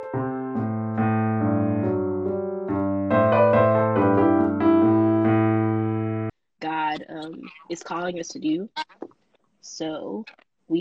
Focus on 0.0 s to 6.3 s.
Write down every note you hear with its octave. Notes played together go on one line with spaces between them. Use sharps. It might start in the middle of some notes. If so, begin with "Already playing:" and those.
Already playing: A4 C5
C3
A2
A2
G2
F#3
G3
G2
A2 C5 E5
B4 D5
A2 C5 E5
A4 C5
G2 G4 B4
E4 G4
A3
E4 G4
A2
A2